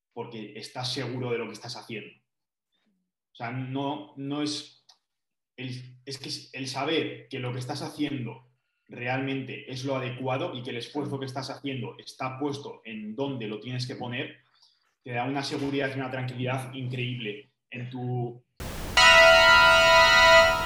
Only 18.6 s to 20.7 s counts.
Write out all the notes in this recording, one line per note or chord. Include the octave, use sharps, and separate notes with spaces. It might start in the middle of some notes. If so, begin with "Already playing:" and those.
E5 F#5 A#5 B5 D#6 F6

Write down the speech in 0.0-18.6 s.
porque estás seguro de lo que estás haciendo. O sea, no, no es, es que el saber que lo que estás haciendo realmente es lo adecuado y que el esfuerzo que estás haciendo está puesto en donde lo tienes que poner, te da una seguridad y una tranquilidad increíble en tu,